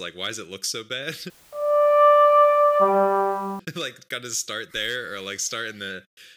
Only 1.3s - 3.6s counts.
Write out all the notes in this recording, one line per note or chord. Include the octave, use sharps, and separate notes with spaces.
D5
G3